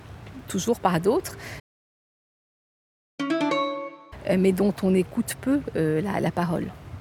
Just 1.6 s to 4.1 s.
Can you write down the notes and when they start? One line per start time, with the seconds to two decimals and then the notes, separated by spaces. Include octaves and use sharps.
3.19 C#4
3.30 E4
3.41 D4
3.51 C#5